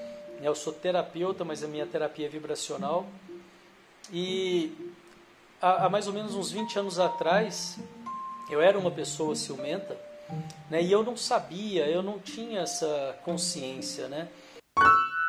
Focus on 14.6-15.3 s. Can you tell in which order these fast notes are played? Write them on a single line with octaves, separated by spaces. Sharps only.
C#6 F#6 E6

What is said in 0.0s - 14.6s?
Eu sou terapeuta, mas a minha terapia é vibracional. E há, há mais ou menos uns 20 anos atrás, eu era uma pessoa ciumenta, né? E eu não sabia, eu não tinha essa consciência, né?